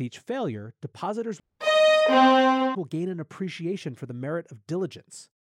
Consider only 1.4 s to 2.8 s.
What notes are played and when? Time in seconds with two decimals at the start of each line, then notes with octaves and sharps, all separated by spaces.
1.62 D#5
2.11 C4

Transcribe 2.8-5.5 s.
will gain an appreciation for the merit of diligence